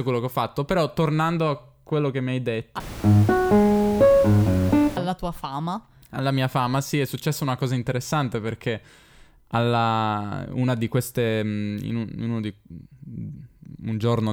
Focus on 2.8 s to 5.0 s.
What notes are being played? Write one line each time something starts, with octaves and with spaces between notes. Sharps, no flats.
G#2
F#4
G#3
C#5
G#2
F#2
D4